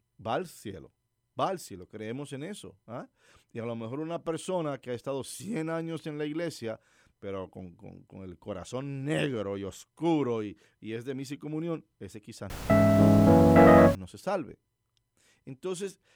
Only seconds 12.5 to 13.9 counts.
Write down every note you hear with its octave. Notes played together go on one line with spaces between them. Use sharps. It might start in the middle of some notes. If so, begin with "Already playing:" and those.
G#2 E3 G#3 C#4 E5
G#2 E3 G#3 C#4
F#2 E3 A#3 C#4
F#2 E3 A#3 C#4 E5
D#5
C#5